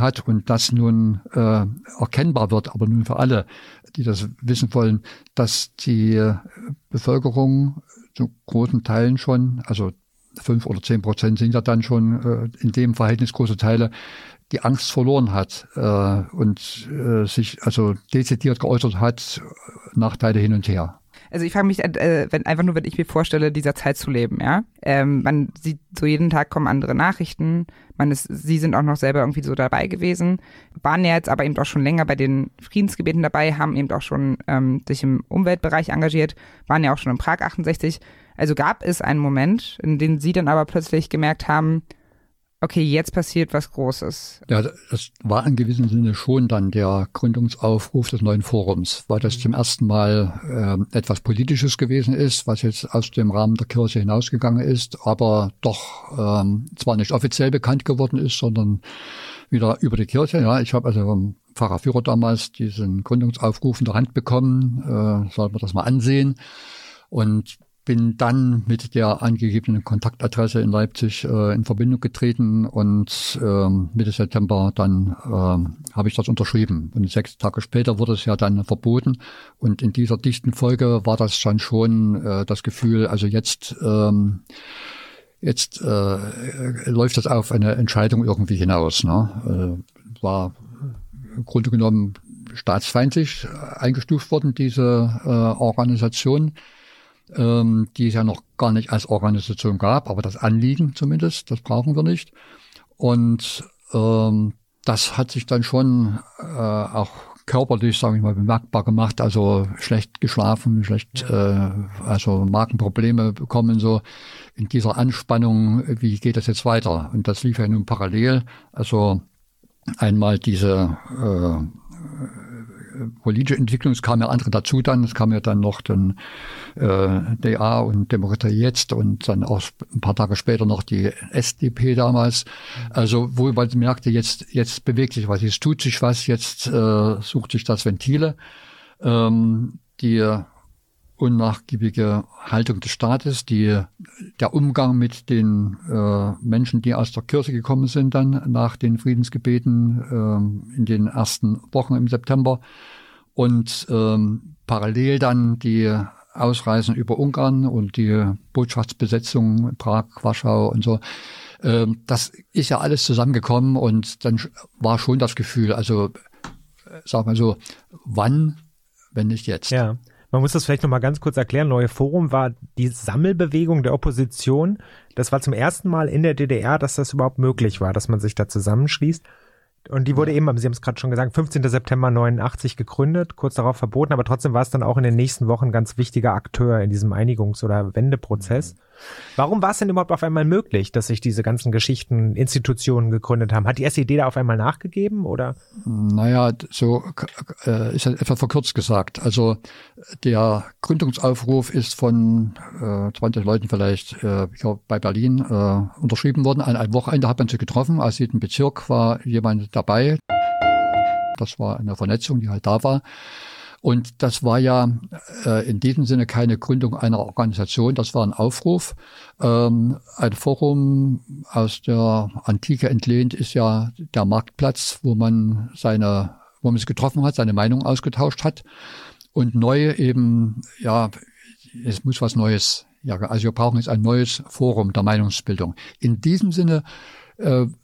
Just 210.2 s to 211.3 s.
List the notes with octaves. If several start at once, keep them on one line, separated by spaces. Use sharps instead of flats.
F5
F5
F5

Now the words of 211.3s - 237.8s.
Das war eine Vernetzung, die halt da war. Und das war ja äh, in diesem Sinne keine Gründung einer Organisation, das war ein Aufruf. Ähm, ein Forum aus der Antike entlehnt ist ja der Marktplatz, wo man seine, wo man sich getroffen hat, seine Meinung ausgetauscht hat. Und neu eben, ja, es muss was Neues. Ja, also wir brauchen jetzt ein neues Forum der Meinungsbildung. In diesem Sinne äh,